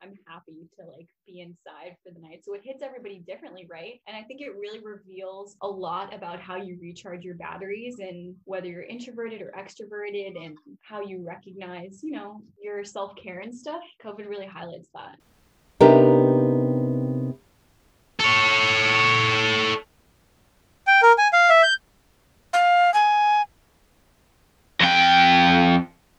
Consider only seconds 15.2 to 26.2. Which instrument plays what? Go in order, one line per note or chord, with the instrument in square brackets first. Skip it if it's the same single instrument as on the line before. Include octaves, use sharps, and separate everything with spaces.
[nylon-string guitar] C3 B3 D4 D#4 G4 A#4
[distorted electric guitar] A4 C#5
[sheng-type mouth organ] G5
A#4
G#5
F5
E5
G6
[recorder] F5
G#5
[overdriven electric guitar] F2 G5